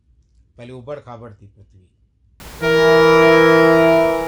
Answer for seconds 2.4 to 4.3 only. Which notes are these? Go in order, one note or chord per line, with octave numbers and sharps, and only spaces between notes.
E3 A#4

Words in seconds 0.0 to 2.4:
पहले उबड़ खाबड़ थी पृथ्वी।